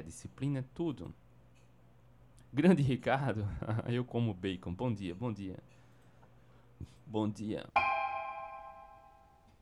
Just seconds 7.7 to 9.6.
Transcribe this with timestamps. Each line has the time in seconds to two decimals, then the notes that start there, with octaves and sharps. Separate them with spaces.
7.76 E5 G5 G#5 C6 D7 D#7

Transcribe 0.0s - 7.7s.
Disciplina é tudo. Grande Ricardo, eu como bacon. Bom dia, bom dia. Bom dia.